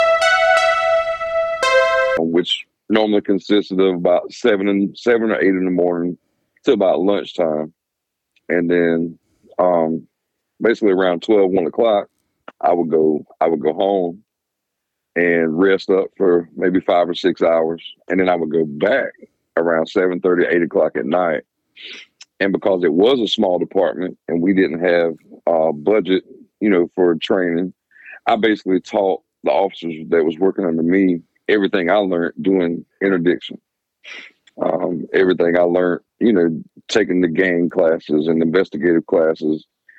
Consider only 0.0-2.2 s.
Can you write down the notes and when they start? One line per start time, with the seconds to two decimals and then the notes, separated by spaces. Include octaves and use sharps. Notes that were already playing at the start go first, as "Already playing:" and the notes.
Already playing: E5
0.22 F#5
0.57 E5
1.63 C5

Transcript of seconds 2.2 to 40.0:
which normally consisted of about seven and seven or eight in the morning to about lunchtime, and then um, basically around 12, 1 o'clock, I would go. I would go home and rest up for maybe five or six hours, and then I would go back around 7 8 o'clock at night. And because it was a small department and we didn't have uh, budget, you know, for training, I basically taught the officers that was working under me everything I learned doing interdiction. Um, everything I learned, you know, taking the gang classes and investigative classes,